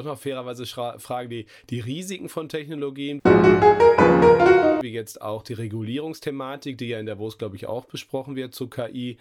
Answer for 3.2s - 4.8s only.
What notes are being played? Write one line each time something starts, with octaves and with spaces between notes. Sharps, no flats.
A#1 G#2 F3 F#4
F#4
G#4
A#4
D#2 C#3 F3 B4
A#4
F4
F#4
D#4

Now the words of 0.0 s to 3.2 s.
noch fairerweise fragen, die, die Risiken von Technologien,